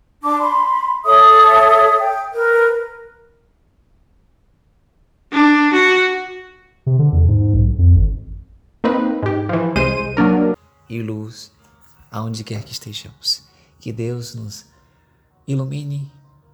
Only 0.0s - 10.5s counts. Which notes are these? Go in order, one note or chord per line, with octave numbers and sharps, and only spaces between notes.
D4 A5 D6
B5 C6
A4 C#5 E5 D#6
G5
A#4 B4
D4
F#4
C3
D3
E2
G#2
B1
F2
G#1
A#3 C4 D#4 B4
G#2 G4
E3 F3
C2 G#3 C5 D#7
F#3 A#3 D4 A#4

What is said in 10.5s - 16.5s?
e luz aonde quer que estejamos. Que Deus nos ilumine